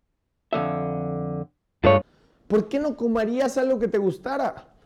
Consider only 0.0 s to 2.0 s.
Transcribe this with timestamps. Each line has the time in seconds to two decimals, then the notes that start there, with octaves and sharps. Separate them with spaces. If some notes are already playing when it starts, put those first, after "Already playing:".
0.53 F2 D3 E5
1.84 G2 G#3 A3 F4 C#5